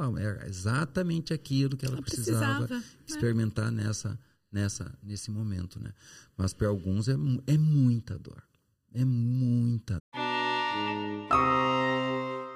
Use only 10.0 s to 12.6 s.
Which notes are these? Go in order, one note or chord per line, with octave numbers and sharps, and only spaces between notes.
B2 D4 A#5
G#2
C3 C5 A#5 C#6 D#6 E6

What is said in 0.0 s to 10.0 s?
alma. É exatamente aquilo que ela, ela precisava, precisava, né? experimentar né? nessa, nessa, nesse momento. Né? Mas para alguns é, é muita dor. É muita